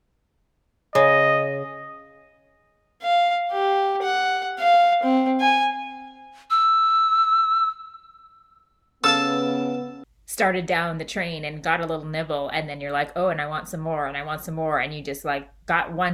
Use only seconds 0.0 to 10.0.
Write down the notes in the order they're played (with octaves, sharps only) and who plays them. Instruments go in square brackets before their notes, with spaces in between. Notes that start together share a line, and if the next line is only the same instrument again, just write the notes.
[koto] C#3 [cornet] D#5
[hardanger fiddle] F5
G4
F#5
F5
C4
G#5
[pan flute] E6
[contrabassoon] C#3 [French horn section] B3 [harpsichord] A4 F5 A5 [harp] E6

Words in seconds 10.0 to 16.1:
started down the train and got a little nibble and then you're like oh and i want some more and i want some more and you just like got one